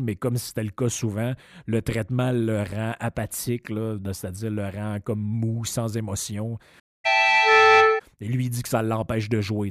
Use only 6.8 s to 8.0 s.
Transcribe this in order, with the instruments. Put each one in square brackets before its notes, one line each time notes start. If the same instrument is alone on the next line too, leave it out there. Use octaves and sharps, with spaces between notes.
[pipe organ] E5 G5 A5
[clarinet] A4